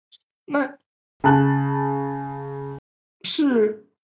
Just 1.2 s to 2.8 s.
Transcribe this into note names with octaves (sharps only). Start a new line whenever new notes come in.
C#3 A5 F#6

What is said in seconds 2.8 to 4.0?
是